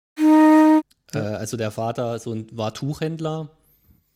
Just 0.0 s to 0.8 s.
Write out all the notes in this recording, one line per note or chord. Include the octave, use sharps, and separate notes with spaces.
D#4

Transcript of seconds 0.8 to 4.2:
Ja. Äh, also der Vater so ein, war Tuchhändler,